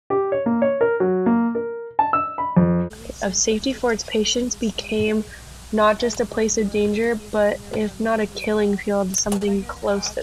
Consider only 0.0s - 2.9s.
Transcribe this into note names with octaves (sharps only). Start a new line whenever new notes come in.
G4
C#5
A#3
C#5
A#4
F#3
A#3
A#4
A5
E6
B5
F2